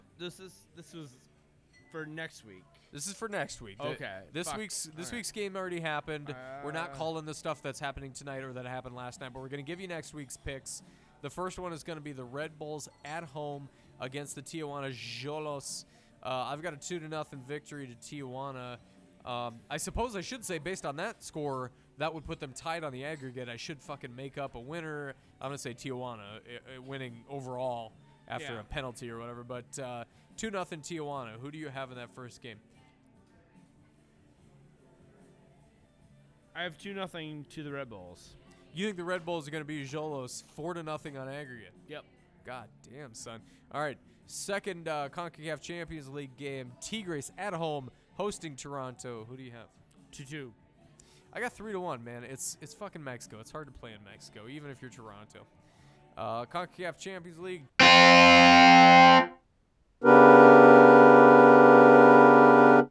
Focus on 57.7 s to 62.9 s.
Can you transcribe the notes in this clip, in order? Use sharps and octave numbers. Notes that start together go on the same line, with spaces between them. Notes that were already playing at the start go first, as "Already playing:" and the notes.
C4 F4
C#3 B3 D4 G4 A#4 B4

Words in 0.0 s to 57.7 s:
this is this was for next week. This is for next week. Okay, This fuck. week's this week's game already happened. we're not Uh. calling the stuff that's happening tonight or that happened last night, but we're going to give you next week's picks. The first one is going to be the Red Bulls at home against the Tijuana Xolos. Uh, I've got a two to nothing victory to Tijuana. Um, I suppose I should say, based on that score, that would put them tied on the aggregate. I should fucking make up a winner. I'm gonna say Tijuana uh, uh, winning overall after Yeah. a penalty or whatever. But uh, two nothing Tijuana. Who do you have in that first game? I have two nothing to the Red Bulls. You think the Red Bulls are going to be Xolos four to nothing on aggregate? Yep. God damn, son. All right, second uh, Concacaf Champions League game. Tigres at home hosting Toronto. Who do you have? Two two. I got three to one, man. It's it's fucking Mexico. It's hard to play in Mexico, even if you're Toronto. Uh, Concacaf Champions League.